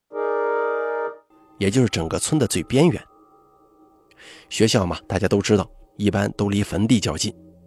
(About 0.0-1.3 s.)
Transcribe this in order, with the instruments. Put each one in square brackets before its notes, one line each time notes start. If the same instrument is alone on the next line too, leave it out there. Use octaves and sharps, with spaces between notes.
[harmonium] D#4 G#4 A#4 D5